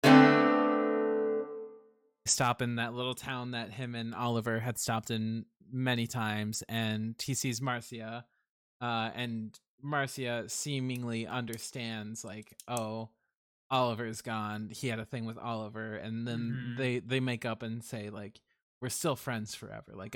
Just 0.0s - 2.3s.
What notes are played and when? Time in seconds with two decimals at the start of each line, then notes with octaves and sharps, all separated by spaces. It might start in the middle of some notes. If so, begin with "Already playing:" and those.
0.04 D3 A3 B3 C4 D4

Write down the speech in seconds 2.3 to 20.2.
stop in that little town that him and Oliver had stopped in many times, and he sees Marzia, uh, and Marzia seemingly understands, like, oh, Oliver's gone. He had a thing with Oliver, and then Mhm. they they make up and say, like, we're still friends forever. Like,